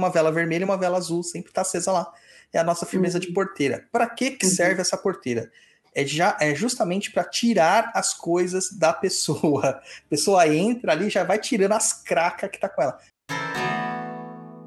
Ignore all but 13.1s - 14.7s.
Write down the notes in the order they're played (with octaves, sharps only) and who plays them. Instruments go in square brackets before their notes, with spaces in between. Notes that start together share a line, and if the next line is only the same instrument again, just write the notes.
[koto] E3 E4 A4 A#4 C5 D5
E3 A3 B3 F#4